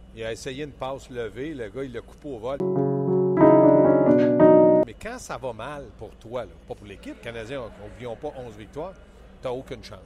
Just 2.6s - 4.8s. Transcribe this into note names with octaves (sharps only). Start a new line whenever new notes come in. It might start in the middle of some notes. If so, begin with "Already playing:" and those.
Already playing: C#3 F#3 E4
C#3
F#3
E4
C#3 D#4
D4
F#3
C#4
B2 D4
F#3 D#4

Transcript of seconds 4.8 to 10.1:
Mais quand ça va mal pour toi, là, pas pour l'équipe, les Canadiens, n'oublions pas 11 victoires, tu n'as aucune chance.